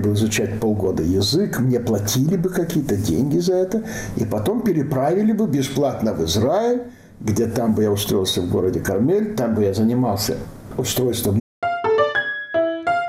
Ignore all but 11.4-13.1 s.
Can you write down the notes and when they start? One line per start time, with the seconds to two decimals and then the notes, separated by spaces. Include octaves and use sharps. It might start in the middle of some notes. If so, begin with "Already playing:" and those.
11.63 F5
11.84 A4
11.98 D5
12.15 G#6
12.54 E4
12.87 F5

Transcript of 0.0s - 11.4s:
был изучать полгода язык, мне платили бы какие-то деньги за это, и потом переправили бы бесплатно в Израиль, где там бы я устроился в городе Кармель, там бы я занимался устройством